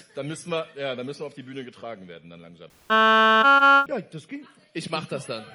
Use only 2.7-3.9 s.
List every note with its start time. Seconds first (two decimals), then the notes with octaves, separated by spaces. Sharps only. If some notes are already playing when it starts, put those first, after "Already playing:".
2.90 A3
3.43 C#4
3.60 C#4